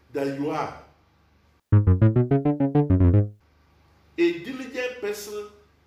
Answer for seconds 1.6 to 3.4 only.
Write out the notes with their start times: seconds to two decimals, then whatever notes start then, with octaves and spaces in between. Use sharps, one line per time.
1.72 G#2
1.87 F#2
2.02 A2
2.16 B2
2.31 C#3
2.45 D3
2.60 C#3
2.75 D3
2.90 F#2
3.00 F#2
3.04 F2
3.13 G#2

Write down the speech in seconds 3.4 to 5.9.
A diligent person